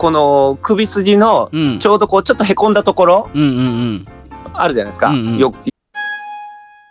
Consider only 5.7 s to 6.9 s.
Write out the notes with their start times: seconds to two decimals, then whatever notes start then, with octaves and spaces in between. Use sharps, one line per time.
5.95 G#5